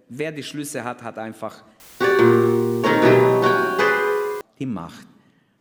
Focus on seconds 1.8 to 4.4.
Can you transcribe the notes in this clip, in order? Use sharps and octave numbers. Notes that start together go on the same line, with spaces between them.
F#4 G4 C#5 D5
A#2
D#3 C4 A#4 C#5
B2 E3 F#3 G3
C#4 F#4 C#5 G5
G#4 B4 C5 D5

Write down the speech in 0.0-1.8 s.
Wer die Schlüsse hat, hat einfach